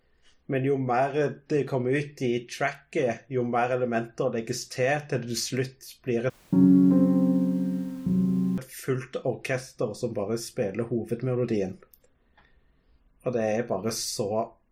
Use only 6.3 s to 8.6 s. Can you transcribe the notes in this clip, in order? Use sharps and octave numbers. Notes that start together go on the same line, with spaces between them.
C#3 F#3 C#4
C4
C3 F#3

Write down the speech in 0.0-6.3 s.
Men jo mer det kommer ut i tracket, jo mer elementer legges til, til det til slutt blir